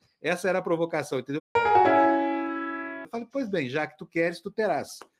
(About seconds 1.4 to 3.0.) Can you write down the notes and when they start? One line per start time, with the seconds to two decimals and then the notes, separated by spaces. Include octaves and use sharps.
1.55 A#4
1.65 G#4
1.75 F#4
1.85 C#4 E4